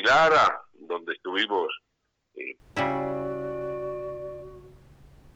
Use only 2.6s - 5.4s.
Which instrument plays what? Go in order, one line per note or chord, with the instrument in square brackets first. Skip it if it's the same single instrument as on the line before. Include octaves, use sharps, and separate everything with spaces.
[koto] C#3 G3 E4 [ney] F#4 [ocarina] D5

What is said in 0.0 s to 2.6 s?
y Lara, donde estuvimos eh,